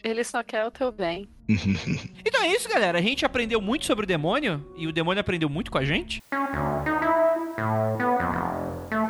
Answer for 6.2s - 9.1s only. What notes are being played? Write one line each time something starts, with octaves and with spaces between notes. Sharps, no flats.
C#4
D2
D#4
E4
A2
B3
F2
F1
A3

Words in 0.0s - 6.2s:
Ele só quer o teu bem. Então é isso, galera. A gente aprendeu muito sobre o demônio e o demônio aprendeu muito com a gente.